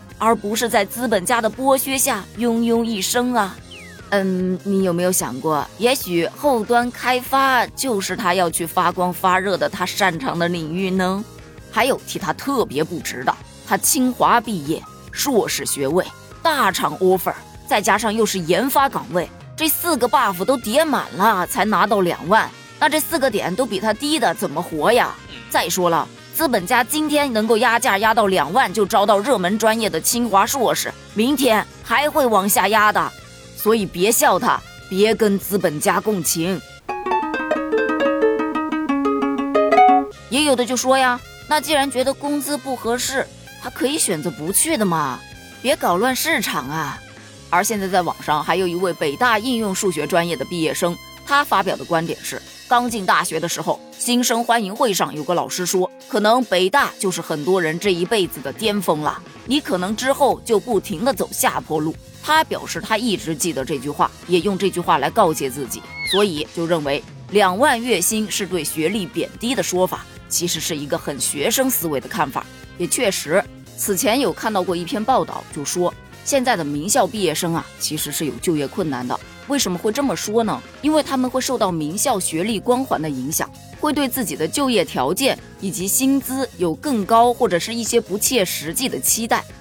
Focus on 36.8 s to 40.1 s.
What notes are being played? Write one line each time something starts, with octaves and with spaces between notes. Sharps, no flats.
F#4 G#5
F#4
A5
D#4
C5
D#4
D#5
D#4 C#5
A4
C5
D#4
C#5
D#4
A4
D#4
D#4
D#4
C#4
G#4
C#4
C#4
G#4 D#5
G#4 E5
F#5
C#4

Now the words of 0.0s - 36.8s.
而不是在资本家的剥削下庸庸一生啊。嗯，你有没有想过，也许后端开发就是他要去发光发热的，他擅长的领域呢？还有替他特别不值的，他清华毕业，硕士学位，大厂 offer，再加上又是研发岗位，这四个 buff 都叠满了，才拿到两万。那这四个点都比他低的，怎么活呀？再说了，资本家今天能够压价压到两万就招到热门专业的清华硕士，明天还会往下压的。所以别笑他，别跟资本家共情。